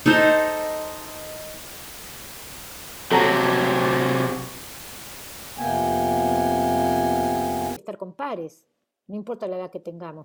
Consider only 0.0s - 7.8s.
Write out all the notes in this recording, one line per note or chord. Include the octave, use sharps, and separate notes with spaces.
D#4 A4 C5
C3 F#3 A4 F#5 A#5
F2 C3 A#3 B3 G5 G#5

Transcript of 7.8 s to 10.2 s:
estar con pares, no importa la edad que tengamos,